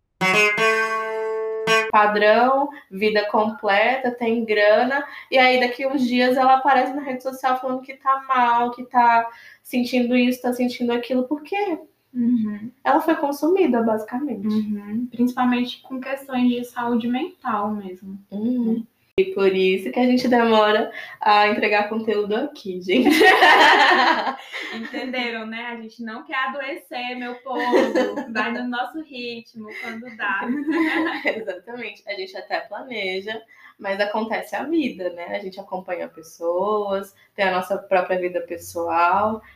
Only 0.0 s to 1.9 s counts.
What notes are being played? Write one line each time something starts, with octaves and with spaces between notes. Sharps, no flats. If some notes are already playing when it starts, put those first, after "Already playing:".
F#3
G#3
A3
A3